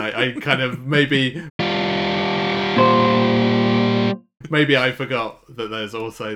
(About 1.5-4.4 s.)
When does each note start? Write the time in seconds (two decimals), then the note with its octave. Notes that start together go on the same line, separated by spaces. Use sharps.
1.60 G3 F4
2.77 A#2 C5